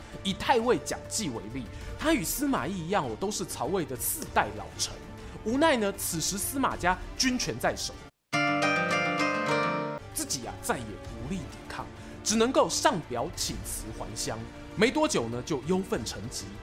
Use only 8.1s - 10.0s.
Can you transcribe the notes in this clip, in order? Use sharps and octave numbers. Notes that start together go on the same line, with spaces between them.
D3 D5 F5
G2
G2 D#5 G5
F3
D3 D5 F5
G2
G2 C5 D#5
A3
D3 A#4 D5
F2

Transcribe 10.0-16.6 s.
自己啊再也无力抵抗，只能够上表请辞还乡。没多久呢，就忧愤成疾，